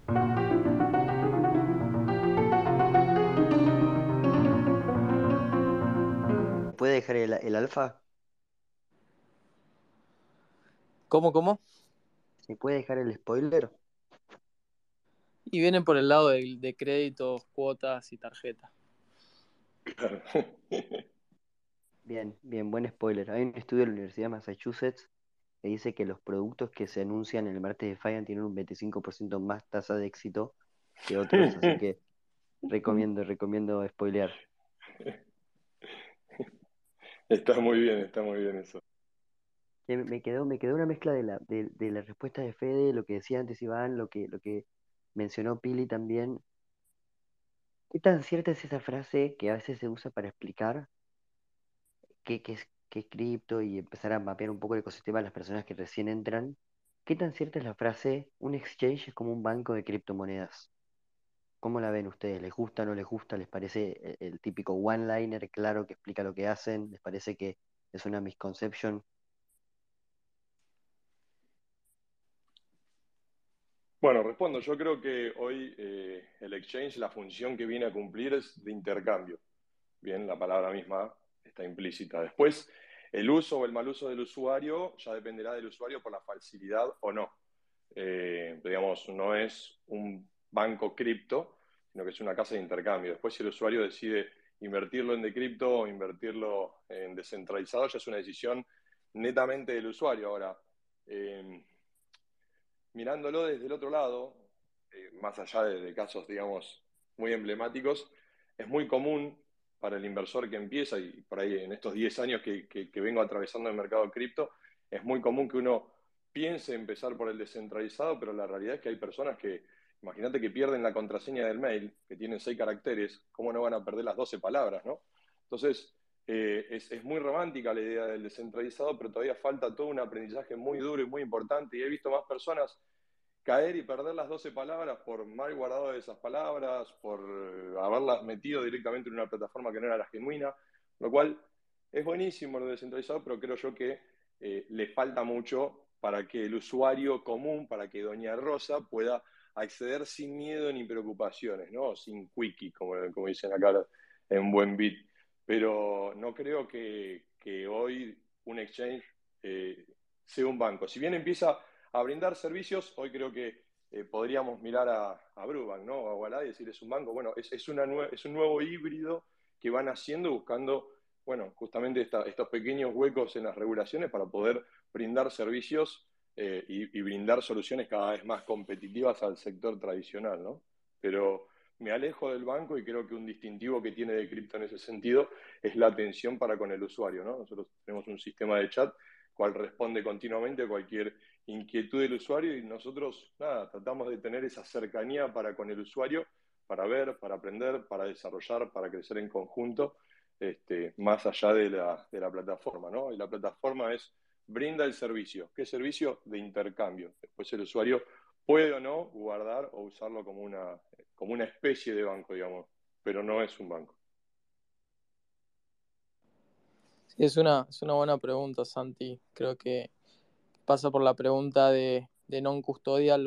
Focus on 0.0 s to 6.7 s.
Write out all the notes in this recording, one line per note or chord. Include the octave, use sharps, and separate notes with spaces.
A#2
F#4
A#2
F3 G4
F3 E4
A#2 D4
D#3 F#4
C3 F#4
C3 G4
D#3 G#4
D#3 F4
F#4
C3 E4
F3
A#2
A#2
F3 G4
F3 G4
A#2 A4
F3 F#4
C3 F4
C3 F#4
F3 F#4
F3
G#4
C3
D#3 D#4
C3 D4
C3 D#4
D#3
D#3
C3
F3 C#4
A#2 D4
C#4
A#2
F3 C#4
F3
B3
A#2
F3 C4
A#2
C#4
A#2
F3 C4
F3
A#2
F3
A#2
A#2
G#3
F3 G3
F3